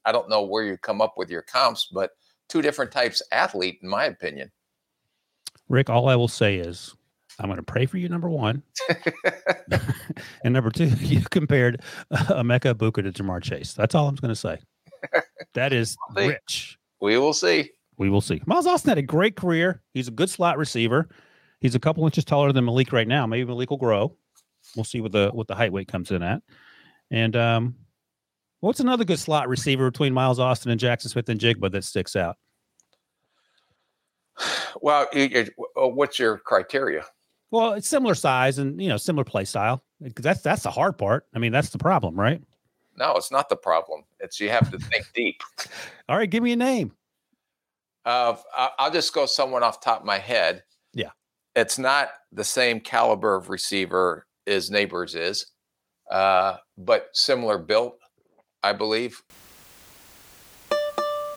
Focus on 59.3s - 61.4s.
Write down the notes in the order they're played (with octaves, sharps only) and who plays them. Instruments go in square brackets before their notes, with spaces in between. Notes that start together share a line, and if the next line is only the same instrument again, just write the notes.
[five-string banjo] D5
D5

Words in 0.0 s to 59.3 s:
I don't know where you come up with your comps, but two different types athlete, in my opinion. Rick, all I will say is I'm going to pray for you, number one. and number two, you compared uh, Emeka Egbuka to Ja'Marr Chase. That's all I'm going to say. That is rich. We will see. We will see. Miles Austin had a great career. He's a good slot receiver. He's a couple inches taller than Malik right now. Maybe Malik will grow. We'll see what the what the height weight comes in at. And um, what's another good slot receiver between Miles Austin and Jaxon Smith-Njigba that sticks out? Well, what's your criteria? Well, it's similar size and you know similar play style. That's that's the hard part. I mean, that's the problem, right? No, it's not the problem. It's you have to think deep. All right, give me a name. Uh, I'll just go someone off top of my head. Yeah, it's not the same caliber of receiver as Nabers is, uh, but similar built. I believe